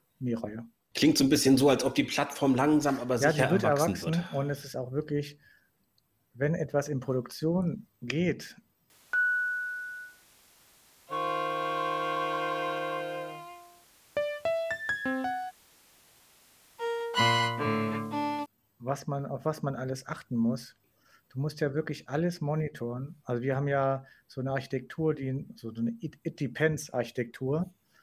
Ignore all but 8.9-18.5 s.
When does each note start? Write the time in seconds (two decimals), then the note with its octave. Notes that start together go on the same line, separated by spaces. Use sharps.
9.13 F#6
11.11 D#3 F4 C5 C#6
14.17 D5
14.45 E5
14.71 A6
14.89 G#6
15.05 C4
15.24 F#5
16.78 A#4
17.14 A#2 B5 C6 F#6
17.59 A2 D3
18.09 D4